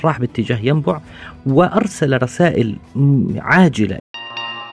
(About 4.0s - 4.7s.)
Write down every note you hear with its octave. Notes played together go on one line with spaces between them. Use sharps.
A#2 A#5
A#2
A#5
A#2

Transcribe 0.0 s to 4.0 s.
راح باتجاه ينبع وأرسل رسائل عاجلة